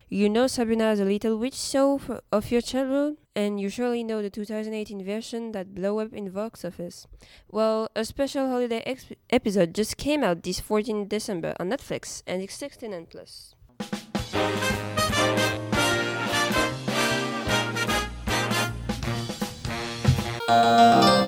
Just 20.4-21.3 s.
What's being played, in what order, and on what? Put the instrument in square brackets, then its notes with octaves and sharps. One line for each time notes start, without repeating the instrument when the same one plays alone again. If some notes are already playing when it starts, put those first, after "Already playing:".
Already playing: [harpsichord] A#4
A#2
A#2
A#3
C2
D5
C5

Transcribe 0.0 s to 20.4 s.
You know Sabrina a little witch show of your childhood, and you surely know the 2018 version that blew up in box office. Well, a special holiday ex- episode just came out this 14 December on Netflix, and it's 16 and plus.